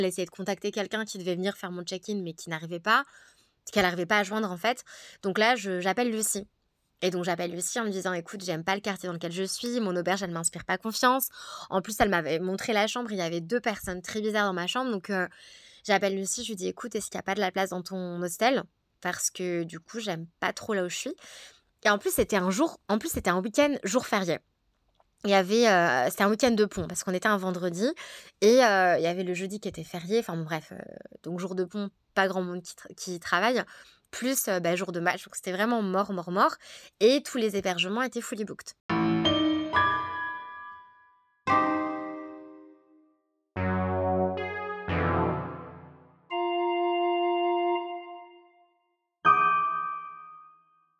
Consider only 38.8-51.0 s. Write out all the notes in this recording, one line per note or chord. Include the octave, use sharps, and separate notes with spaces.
A1
D#4 D5 G7
B5 D6 G#6
D#4 G4 C5
F#2 F#3
G#4
F2 B2 D3 E3
F4 F5 A#5
D6 D#6 G6